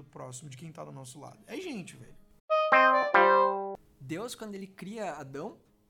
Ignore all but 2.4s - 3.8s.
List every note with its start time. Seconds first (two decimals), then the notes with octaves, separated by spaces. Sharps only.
2.51 D#5
2.72 C4 D#5
2.94 D5
3.14 G3 F4 C5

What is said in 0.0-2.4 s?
do próximo, de quem tá do nosso lado. É gente, velho.